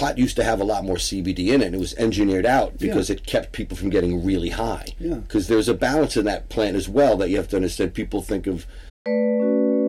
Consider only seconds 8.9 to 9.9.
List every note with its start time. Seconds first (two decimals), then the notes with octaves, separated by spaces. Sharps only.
9.06 A3 B4 D5
9.40 C#4 F#4
9.72 A3